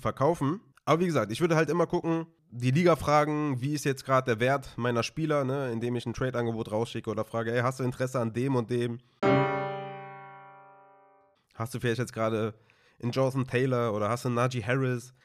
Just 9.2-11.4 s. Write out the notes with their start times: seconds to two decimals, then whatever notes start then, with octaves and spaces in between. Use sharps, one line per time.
9.23 C#3 G3